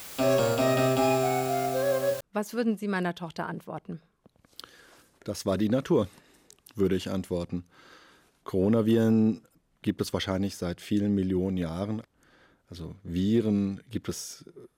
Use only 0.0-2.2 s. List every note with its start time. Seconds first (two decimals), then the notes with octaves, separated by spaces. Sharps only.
0.19 C3 D#5
0.23 C#5
0.38 A#2
0.58 C3 D#5
0.77 C3
0.96 C3 G#5
1.22 F#5
1.48 F5
1.73 C5
1.82 C#5
1.91 C5
2.00 C#5